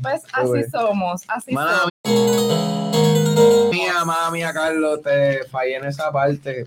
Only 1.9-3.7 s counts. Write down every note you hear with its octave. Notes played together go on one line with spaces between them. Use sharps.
C#2 B2 A#3 C#5
C#5
B4
C#5
D#5
C#2 C#3 E3
G#2 D#3 A#3 C#5
C#5
B4
A#4
G#2 G3 A#3 A#4
A#4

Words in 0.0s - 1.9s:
Pues así somos, así Mala somos.